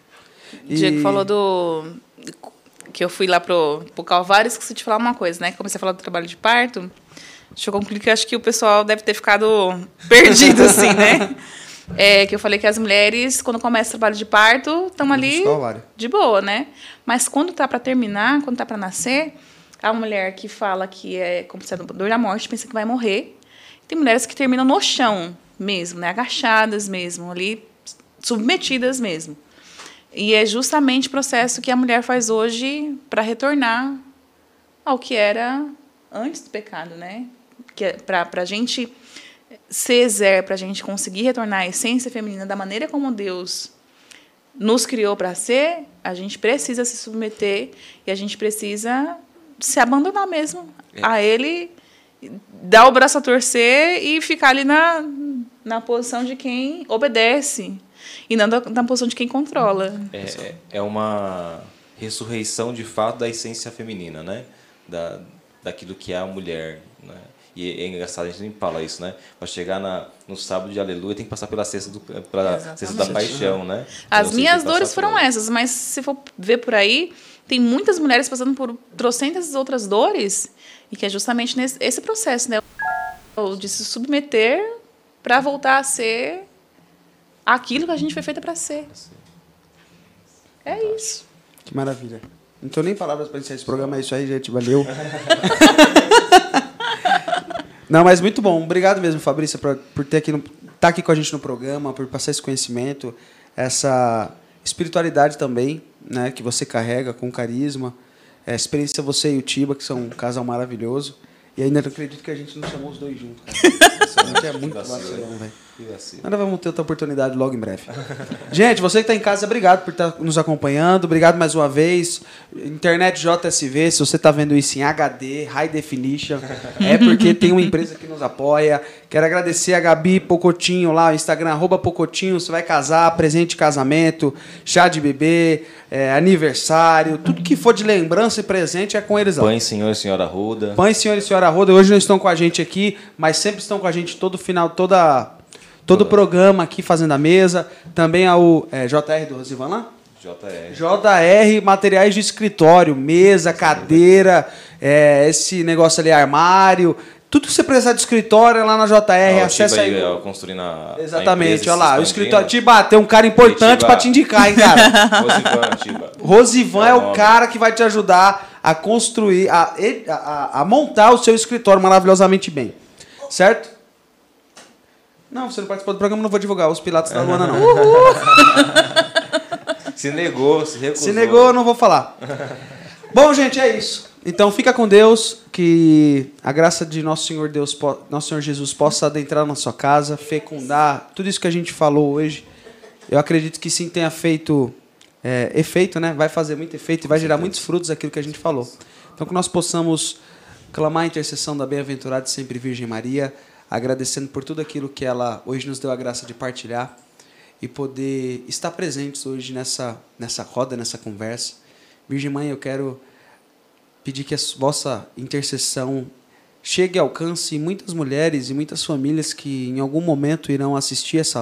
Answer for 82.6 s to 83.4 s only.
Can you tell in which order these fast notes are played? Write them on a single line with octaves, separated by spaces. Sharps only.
G#6 A5 F#5 F6 F5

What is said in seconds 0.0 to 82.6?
E... Diego falou do que eu fui lá pro, pro Calvário, esqueci de falar uma coisa, né? Comecei a falar do trabalho de parto. Deixa eu concluir que acho que o pessoal deve ter ficado perdido, assim, né? É, que eu falei que as mulheres, quando começa o trabalho de parto, estão ali de boa, né? Mas quando tá para terminar, quando tá para nascer, a mulher que fala que é como se é dor da morte, pensa que vai morrer. Tem mulheres que terminam no chão mesmo, né? Agachadas mesmo, ali, submetidas mesmo. E é justamente o processo que a mulher faz hoje para retornar ao que era antes do pecado, né? Que é para a gente ser para a gente conseguir retornar à essência feminina da maneira como Deus nos criou para ser, a gente precisa se submeter e a gente precisa se abandonar mesmo é. a Ele, dar o braço a torcer e ficar ali na, na posição de quem obedece e não na, na posição de quem controla. É, é uma ressurreição de fato da essência feminina, né? Da, daquilo que é a mulher, né? E é engraçado, a gente nem fala isso, né? Para chegar na, no sábado de aleluia, tem que passar pela cesta, do, pela cesta da paixão, né? As então, minhas dores foram por... essas, mas se for ver por aí, tem muitas mulheres passando por trocentas outras dores, e que é justamente nesse, esse processo, né?